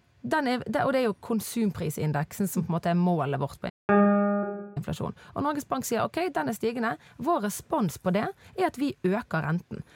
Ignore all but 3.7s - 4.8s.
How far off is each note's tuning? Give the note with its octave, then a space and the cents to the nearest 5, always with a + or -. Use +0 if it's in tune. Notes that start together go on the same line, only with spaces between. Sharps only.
G#3 -40